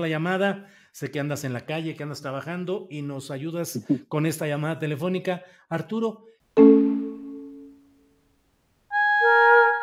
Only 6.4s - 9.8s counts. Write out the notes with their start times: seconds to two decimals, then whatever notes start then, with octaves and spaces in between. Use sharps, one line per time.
6.57 A3 C#4 A4
8.93 G#5
9.21 A#4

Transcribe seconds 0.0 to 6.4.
la llamada. Sé que andas en la calle, que andas trabajando y nos ayudas con esta llamada telefónica. Arturo,